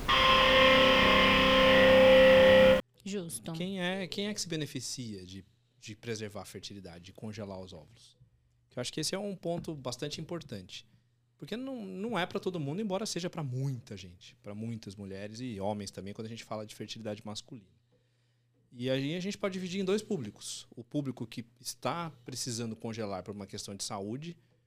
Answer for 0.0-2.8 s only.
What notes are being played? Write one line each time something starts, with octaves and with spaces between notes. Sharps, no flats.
G2 C4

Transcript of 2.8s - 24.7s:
Justo. Quem é, quem é que se beneficia de, de preservar a fertilidade, de congelar os óvulos? Que eu acho que esse é um ponto bastante importante. Porque não, não é para todo mundo, embora seja para muita gente, para muitas mulheres e homens também, quando a gente fala de fertilidade masculina. E aí a gente pode dividir em dois públicos. O público que está precisando congelar por uma questão de saúde,